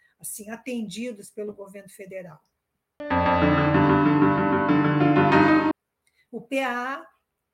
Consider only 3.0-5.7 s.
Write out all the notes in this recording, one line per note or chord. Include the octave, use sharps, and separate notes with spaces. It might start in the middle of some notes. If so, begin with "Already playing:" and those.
Already playing: D4
F2
F2
D3
D3
G2
G2
D3
G2
G2
G2
D3
D3
D3 F4
G2 F4
G2 D#4
D#4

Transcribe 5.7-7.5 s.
O PA,